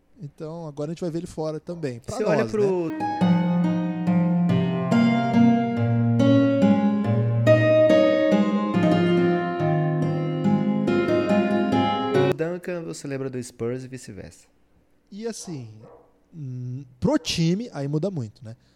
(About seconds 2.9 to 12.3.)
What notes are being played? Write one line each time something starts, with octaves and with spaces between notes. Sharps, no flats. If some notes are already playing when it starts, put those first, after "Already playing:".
Already playing: D#4
G#5
F3 F#5
D#4
F3
C3
A#3 F5
A#3
A#2
C#4
G#3
A#2
D#4 D#5
D#4 C#5
G#3 C5
F3 F4
D#4
F4
C4
D#3
C4
G#3
C4 F4
D#4
G#3 F4
F4
C4 G#4
C#3 F#4